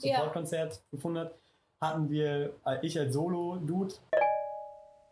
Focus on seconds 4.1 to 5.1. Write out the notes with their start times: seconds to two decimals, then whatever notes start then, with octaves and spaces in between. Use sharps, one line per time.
4.13 D#5
4.17 D5
4.21 G#5